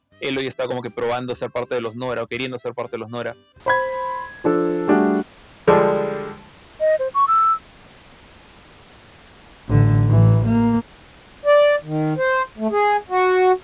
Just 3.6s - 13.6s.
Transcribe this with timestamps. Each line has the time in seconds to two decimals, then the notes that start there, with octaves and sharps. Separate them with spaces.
3.66 C5 B5 G#6
4.44 F3 D4 A4
4.88 G3 A3 D4 F#4 G#4
5.67 D3 F3 G3 G#3 D4
6.80 D#5
6.99 C5
7.14 C#6
7.28 E6
9.68 A1 D3
10.08 A1 E3
10.45 A#3
11.46 D5
11.84 D#3
12.18 C5
12.58 A3
12.71 G#4
13.10 F#4